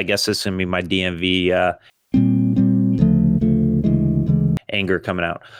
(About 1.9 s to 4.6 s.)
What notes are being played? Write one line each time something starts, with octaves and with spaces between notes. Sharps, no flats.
A#2 G3 C4
A#2 G3 C4
D2 C#3 F3 A3
D2 C#3 F3 A3
D2 C#3 E3 G#3
D2 C#3 E3 G#3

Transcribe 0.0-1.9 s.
I guess this is going to be my DMV uh,